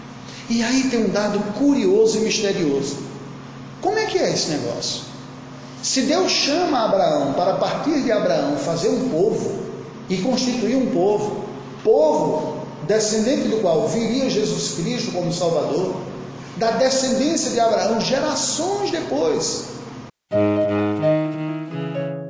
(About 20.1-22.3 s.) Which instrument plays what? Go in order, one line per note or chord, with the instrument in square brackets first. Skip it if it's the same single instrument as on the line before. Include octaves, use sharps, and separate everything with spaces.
[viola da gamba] G#2 [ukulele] D#5
[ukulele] D#5
[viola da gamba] G#2
[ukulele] F#5
[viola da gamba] D#3 [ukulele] D#5
[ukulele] E4
[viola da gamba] D#3
[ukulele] E4
[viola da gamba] C#3 E3 [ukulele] G#4
[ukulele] C#5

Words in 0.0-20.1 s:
E aí tem um dado curioso e misterioso. Como é que é esse negócio? Se Deus chama Abraão para partir de Abraão fazer um povo e constituir um povo, povo descendente do qual viria Jesus Cristo como Salvador, da descendência de Abraão, gerações depois,